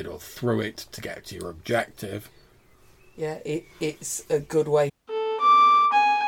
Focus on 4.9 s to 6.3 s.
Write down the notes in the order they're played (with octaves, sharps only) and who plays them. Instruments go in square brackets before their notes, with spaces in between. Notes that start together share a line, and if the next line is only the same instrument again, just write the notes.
[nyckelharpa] A4
D6
G#5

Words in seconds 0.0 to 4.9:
it or through it to get to your objective. Yeah, it, it's a good way